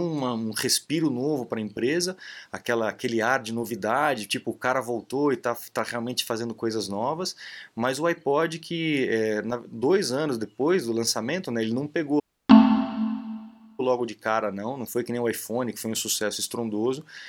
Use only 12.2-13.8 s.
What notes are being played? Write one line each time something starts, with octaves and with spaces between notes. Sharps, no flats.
A3 C4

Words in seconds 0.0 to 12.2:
uma, um respiro novo para a empresa, aquela, aquele ar de novidade, tipo, o cara voltou e está tá realmente fazendo coisas novas, mas o iPod que é, na, dois anos depois do lançamento, né, ele não pegou